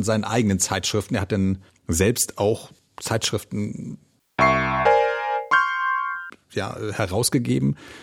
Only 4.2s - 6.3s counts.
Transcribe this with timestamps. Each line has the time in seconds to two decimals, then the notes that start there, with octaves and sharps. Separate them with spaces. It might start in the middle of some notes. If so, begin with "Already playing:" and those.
4.39 C2 E5 C#6 C7
4.85 A#4 C5 D5 G#5
5.51 C6 C#6 F6 G6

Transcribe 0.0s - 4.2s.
seinen eigenen Zeitschriften, er hat dann selbst auch Zeitschriften